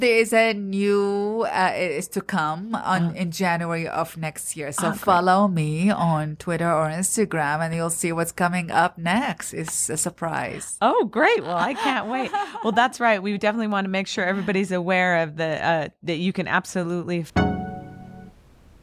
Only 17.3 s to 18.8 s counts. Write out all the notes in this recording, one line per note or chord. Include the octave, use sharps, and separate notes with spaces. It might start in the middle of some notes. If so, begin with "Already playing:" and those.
E2 G#2 C#3 F#3 A3 F#5